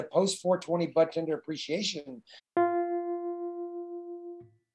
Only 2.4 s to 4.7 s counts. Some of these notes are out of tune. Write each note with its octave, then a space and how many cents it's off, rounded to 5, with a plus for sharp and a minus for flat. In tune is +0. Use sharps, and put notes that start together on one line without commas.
F4 -10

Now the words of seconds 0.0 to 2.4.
post 420 bud tender appreciation